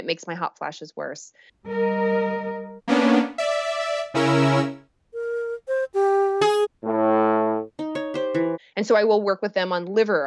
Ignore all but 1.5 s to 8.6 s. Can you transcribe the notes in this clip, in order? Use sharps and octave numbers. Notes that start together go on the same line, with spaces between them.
G3 A#4 D#5
A#3 B3 C#4 D4
D5 E5
C#3 C#4 E4 A#4 E6
A#4
C5
G4
G#4
A2
D#4
C#5
G4 C5
E3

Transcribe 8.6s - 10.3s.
And so I will work with them on liver.